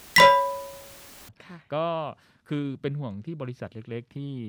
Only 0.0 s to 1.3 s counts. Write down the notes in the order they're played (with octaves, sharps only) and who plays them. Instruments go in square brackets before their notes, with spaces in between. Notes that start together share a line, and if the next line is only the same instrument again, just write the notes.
[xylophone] C#5 B5 B6